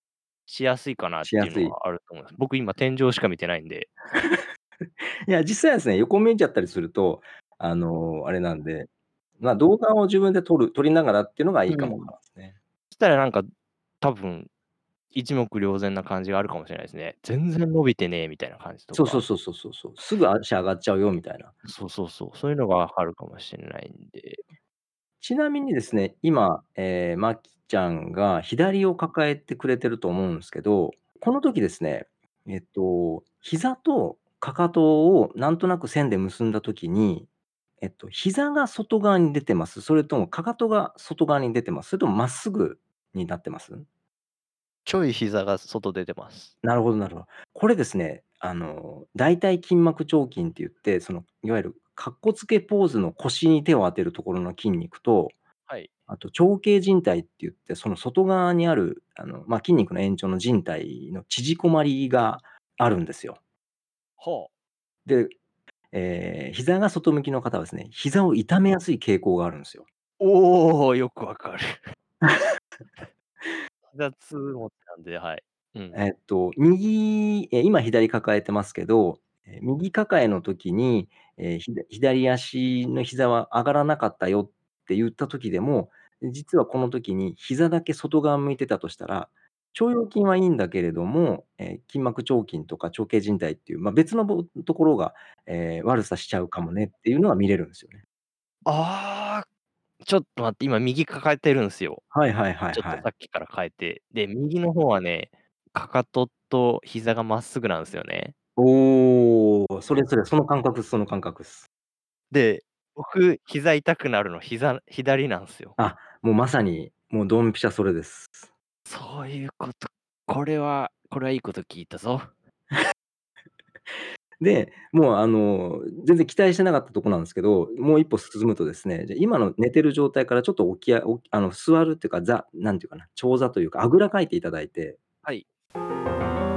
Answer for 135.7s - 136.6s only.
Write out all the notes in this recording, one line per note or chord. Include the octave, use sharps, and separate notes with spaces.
F3 G#4
C3 A#4
E2 C5
E2
G3 C#5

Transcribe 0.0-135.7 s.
しやすいかなっていうのはあると思います。僕今天井しか見てないんで。いや、実際はですね、横見えちゃったりすると、あのーあれなんで、まあ動画を自分で撮る、撮りながらっていうのがいいかも。そしたらなんか多分一目瞭然な感じがあるかもしれないですね。全然伸びてねえみたいな感じとか。そうそうそうそうそうそう。すぐ足上がっちゃうよみたいな。そうそうそう。そういうのがわかるかもしれないんで。ちなみにですね、今、えー、まきちゃんが左を抱えてくれてると思うんですけど、この時ですね、えっと、膝とかかとをなんとなく線で結んだ時に、えっと、膝が外側に出てますそれともかかとが外側に出てますそれともまっすぐになってます？ちょい膝が外出てます。なるほど、なるほど。これですね、あの、大腿筋膜腸筋って言って、その、いわゆる、かっこつけポーズの腰に手を当てるところの筋肉と、はい。あと、長径靭帯って言って、その外側にある、あの、まあ、筋肉の延長の靭帯の縮こまりがあるんですよ。はで、えー膝が外向きの方はですね、膝を痛めやすい傾向があるんですよ。おおよくわかる。膝痛持ってたんで、はい。うん。えっと、右、えー今左抱えてますけど、えー右抱えの時に、えーひだ左足の膝は上がらなかったよって言った時でも、実はこの時に膝だけ外側向いてたとしたら、腸腰筋はいいんだけれども、えー筋膜腸筋とか長径靭帯っていう、まあ、別のぼところが、えー悪さしちゃうかもねっていうのが見れるんですよね。ああ、ちょっと待って、今右抱えてるんですよ。はいはいはいちょっはい。とさっきから変えて。で、右の方はね、かかとと膝がまっすぐなんですよね。おー、それそれ、その感覚っす、その感覚っす。で、僕、膝痛くなるの膝、左なんですよ。もうまさに、もうドンピシャそれです。そういうこと。これは、これはいいこと聞いたぞ。で、もうあの、全然期待してなかったとこなんですけど、もう一歩進むとですね、じゃ、今の寝てる状態からちょっと起きやおあの、座るっていうか、座なんていうかな、長座というか、あぐらかいていただいて、はい。